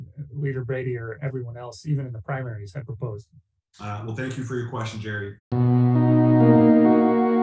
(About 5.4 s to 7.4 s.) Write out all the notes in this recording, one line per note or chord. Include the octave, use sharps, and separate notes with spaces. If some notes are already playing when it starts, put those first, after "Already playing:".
B2
D#4
A#3
F#4